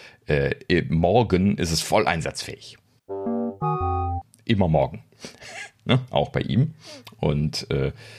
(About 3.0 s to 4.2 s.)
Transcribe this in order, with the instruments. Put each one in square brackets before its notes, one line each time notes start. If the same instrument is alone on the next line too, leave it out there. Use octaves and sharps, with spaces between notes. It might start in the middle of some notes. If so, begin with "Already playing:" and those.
[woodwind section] G2
[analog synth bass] A#3
[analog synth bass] D#3 [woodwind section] F#4 D#6 [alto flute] G#5
[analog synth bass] F2 [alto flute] G5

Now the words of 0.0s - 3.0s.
äh, morgen ist es voll einsatzfähig.